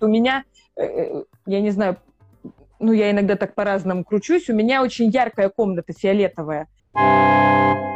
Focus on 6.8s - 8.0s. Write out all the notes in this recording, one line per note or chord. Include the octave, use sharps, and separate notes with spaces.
G2 C3 G#5 C6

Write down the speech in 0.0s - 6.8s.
У меня, э, э, я не знаю, ну, я иногда так по-разному кручусь. У меня очень яркая комната фиолетовая.